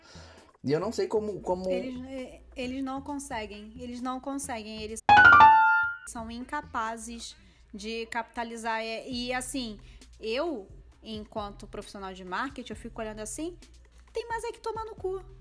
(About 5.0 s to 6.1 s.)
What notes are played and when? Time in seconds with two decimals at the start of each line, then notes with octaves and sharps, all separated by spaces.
5.09 G#5
5.17 F#6
5.25 F6
5.32 D6
5.40 A5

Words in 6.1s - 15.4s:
são incapazes de capitalizar. E, e, assim, eu, enquanto profissional de marketing, eu fico olhando assim, tem mais é que tomar no cu,